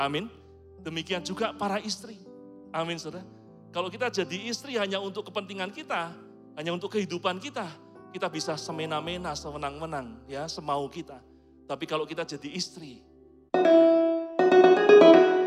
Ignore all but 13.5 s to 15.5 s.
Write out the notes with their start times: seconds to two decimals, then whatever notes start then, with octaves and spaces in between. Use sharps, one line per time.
13.54 F#4
13.65 E4
14.39 F#4
14.52 F#4
14.64 F#4
14.77 G#4
14.89 G#4
15.01 E4
15.14 F#4